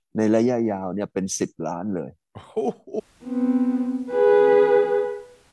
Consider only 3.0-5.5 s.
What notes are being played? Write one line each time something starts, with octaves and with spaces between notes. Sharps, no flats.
B3 C4
G#4 B4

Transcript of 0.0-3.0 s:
ในระยะยาวเนี่ยเป็นสิบล้านเลยโอ้โห